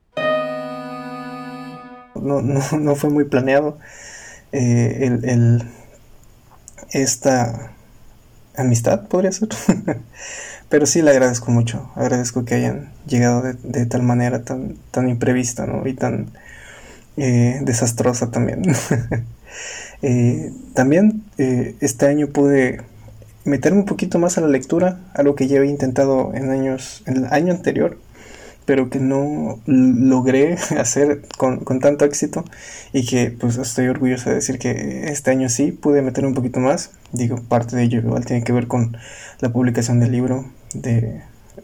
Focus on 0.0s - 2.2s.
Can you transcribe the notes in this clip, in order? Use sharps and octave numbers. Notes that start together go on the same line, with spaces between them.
D#3 B3 C4 D#5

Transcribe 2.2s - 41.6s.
No, no, no fue muy planeado. Eh, el, el, esta amistad, podría ser. Pero sí le agradezco mucho. Agradezco que hayan llegado de, tal manera tan, tan imprevista, ¿no? Y tan eh, desastrosa también. Eh, también eh, este año pude meterme un poquito más a la lectura, algo que ya había intentado en años, en el año anterior, pero que no logré hacer con, tanto éxito y que pues estoy orgulloso de decir que este año sí pude meter un poquito más. Digo, parte de ello igual tiene que ver con la publicación del libro de,